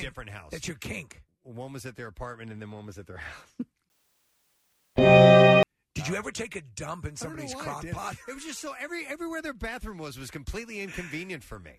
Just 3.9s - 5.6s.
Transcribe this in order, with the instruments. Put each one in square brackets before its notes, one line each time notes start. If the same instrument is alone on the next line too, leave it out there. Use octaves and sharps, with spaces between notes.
[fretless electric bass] C3 [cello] F#3 G4 [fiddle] D#5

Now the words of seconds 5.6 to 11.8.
Did you ever take a dump in I don't know somebody's why I crock did. pot? It was just so every everywhere their bathroom was was completely inconvenient for me.